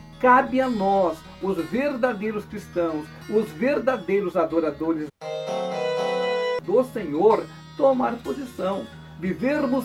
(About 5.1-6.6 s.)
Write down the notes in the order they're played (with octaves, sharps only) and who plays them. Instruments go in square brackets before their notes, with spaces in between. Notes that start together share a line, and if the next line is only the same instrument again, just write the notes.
[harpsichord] D#3 [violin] C5
[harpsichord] F#3 A3 C4
[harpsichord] D#3 [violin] B4
[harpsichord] F#3 A3 C4
A2